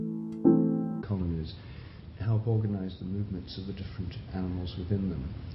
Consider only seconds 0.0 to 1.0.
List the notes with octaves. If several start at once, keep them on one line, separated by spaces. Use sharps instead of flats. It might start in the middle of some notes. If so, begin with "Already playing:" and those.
Already playing: E3 A3
E3 A3 C4